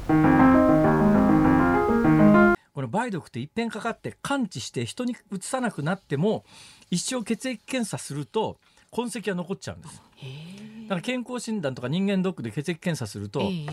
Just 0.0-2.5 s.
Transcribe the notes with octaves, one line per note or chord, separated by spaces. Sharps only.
D#3
F2
C4
D#4
D#3
D#2
G#3
F2
D#3
F2
F4
G#4
A#3
D#3
G#3
F4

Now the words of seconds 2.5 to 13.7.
この梅毒って一遍かかって完治して人にうつさなくなっても、一生血液検査すると痕跡が残っちゃうんです。だから健康診断とか人間ドックで血液検査すると、